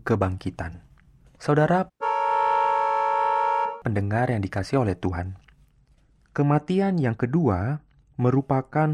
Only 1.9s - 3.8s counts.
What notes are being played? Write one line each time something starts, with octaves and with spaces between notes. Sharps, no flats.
A4 A#4 C#5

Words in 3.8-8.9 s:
pendengar yang dikasihi oleh Tuhan, kematian yang kedua merupakan